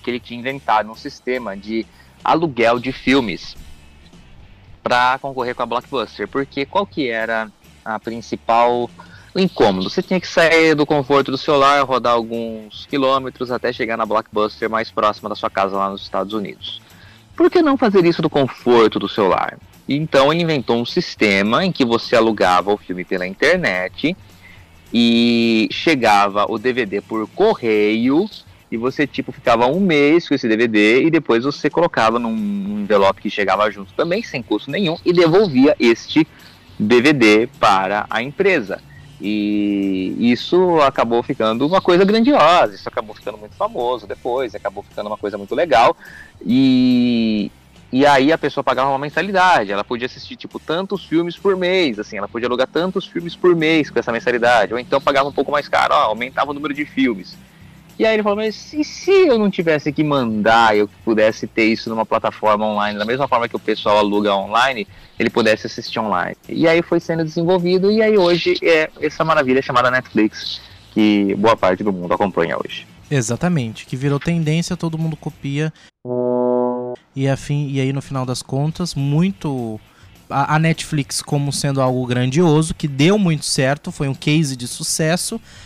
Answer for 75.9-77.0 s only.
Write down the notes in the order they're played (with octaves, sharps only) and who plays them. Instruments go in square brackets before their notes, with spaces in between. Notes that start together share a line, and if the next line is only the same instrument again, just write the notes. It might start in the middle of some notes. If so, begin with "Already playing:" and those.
[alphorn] B2